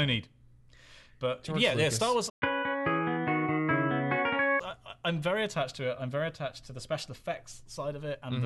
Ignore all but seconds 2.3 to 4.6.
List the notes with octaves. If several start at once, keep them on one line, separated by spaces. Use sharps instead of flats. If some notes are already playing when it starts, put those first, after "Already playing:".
C#4 B4
C#4
E3 G#4
B3
D#3 F#4
D#3
C#3 E4
B3
C#4 F#4
A#4
C#4
C#5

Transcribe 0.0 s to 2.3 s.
no need. But George yeah, yeah, Lucas. Star Wars.